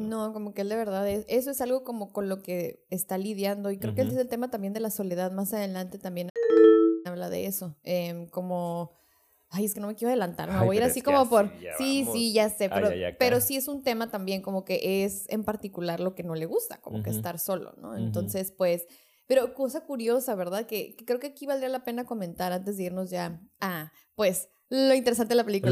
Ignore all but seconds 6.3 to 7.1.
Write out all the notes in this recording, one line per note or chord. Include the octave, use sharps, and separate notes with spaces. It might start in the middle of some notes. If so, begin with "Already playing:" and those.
A#4
A4
E4
A4
E4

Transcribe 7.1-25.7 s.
habla de eso, em, como Ay, es que no me quiero adelantar, me voy a ir así como por... Sí, sí, ya sé, pero, pero sí es un tema también como que es en particular lo que no le gusta, como que estar solo, ¿no? Entonces, pues... Pero cosa curiosa, ¿verdad? Que, creo que aquí valdría la pena comentar antes de irnos ya a, pues, lo interesante de la película.